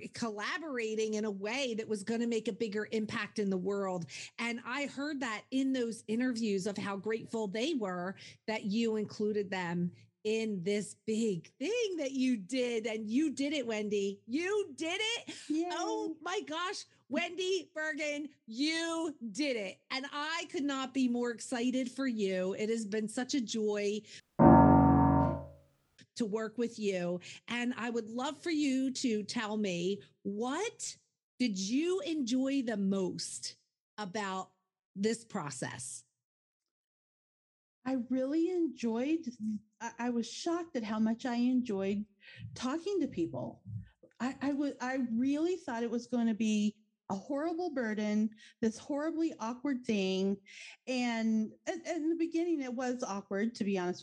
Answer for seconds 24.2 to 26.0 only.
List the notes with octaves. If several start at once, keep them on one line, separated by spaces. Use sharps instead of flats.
F#1 E2 C#3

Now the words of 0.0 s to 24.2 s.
collaborating in a way that was going to make a bigger impact in the world. And I heard that in those interviews of how grateful they were that you included them in this big thing that you did. And you did it, Wendy. You did it. Yay. Oh my gosh. Wendy Bergen, you did it. And I could not be more excited for you. It has been such a joy